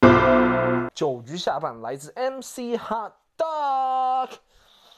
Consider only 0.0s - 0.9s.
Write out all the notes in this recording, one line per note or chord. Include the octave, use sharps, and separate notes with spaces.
B1 F4 C5 E5 B5 D6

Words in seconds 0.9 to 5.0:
九局下半来自 MC Hot Dog，